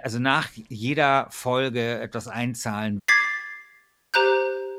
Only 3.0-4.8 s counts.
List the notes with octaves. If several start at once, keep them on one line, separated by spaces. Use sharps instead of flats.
D6 G#6 A6 B6 C7
G4 C5 A#5 F#6 G6